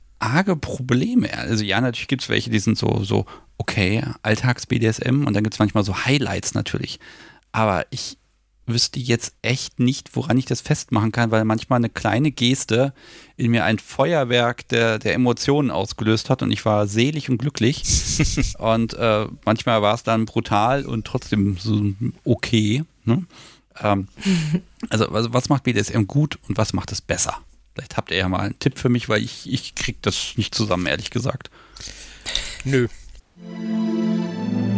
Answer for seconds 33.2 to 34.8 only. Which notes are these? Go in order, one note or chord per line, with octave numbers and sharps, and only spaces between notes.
F3 A3 E4 B5
A5
A2 G3 B3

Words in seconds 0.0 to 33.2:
arge Probleme. Also ja, natürlich gibt es welche, die sind so, so okay, Alltags-BDSM und dann gibt es manchmal so Highlights natürlich. Aber ich wüsste jetzt echt nicht, woran ich das festmachen kann, weil manchmal eine kleine Geste in mir ein Feuerwerk der, der Emotionen ausgelöst hat und ich war selig und glücklich. und äh, manchmal war es dann brutal und trotzdem so okay. Ne? Ähm, also, also was macht BDSM gut und was macht es besser? Vielleicht habt ihr ja mal einen Tipp für mich, weil ich, ich krieg das nicht zusammen, ehrlich gesagt. Nö.